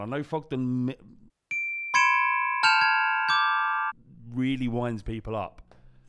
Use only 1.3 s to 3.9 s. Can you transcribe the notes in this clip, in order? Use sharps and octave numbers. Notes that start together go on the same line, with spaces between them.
D7
B5 C6 G#6 C#7 D7 E7
A5 F6 G6 C#7 E7 F7
G#6
D6 G6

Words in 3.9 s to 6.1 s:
really winds people up,